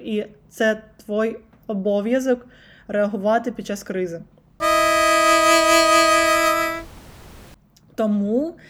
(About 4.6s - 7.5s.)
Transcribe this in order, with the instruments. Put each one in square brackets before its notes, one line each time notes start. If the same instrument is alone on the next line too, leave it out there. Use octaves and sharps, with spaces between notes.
[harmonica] E4 D#5